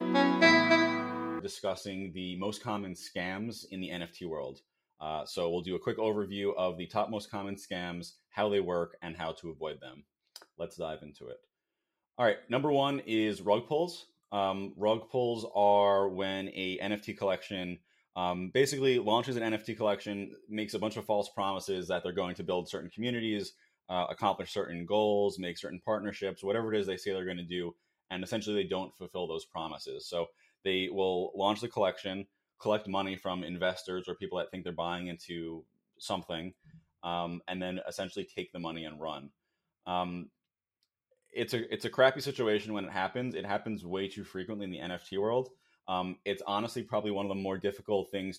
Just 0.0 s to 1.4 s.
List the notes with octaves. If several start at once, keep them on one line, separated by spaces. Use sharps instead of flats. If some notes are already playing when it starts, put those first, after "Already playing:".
Already playing: F#3 B3 E4
C#4
A2 E3 B3 E4
E4